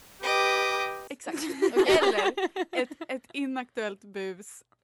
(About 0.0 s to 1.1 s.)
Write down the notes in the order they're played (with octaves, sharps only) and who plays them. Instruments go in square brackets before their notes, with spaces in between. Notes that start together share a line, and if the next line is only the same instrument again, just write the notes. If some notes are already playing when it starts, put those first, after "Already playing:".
[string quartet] G4 B4 G5 [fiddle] D#5 D6